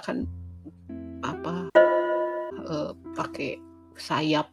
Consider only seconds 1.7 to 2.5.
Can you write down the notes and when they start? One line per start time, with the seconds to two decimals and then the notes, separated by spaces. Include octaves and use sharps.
1.75 F4 B4 C5 D#5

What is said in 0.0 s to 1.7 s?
akan apa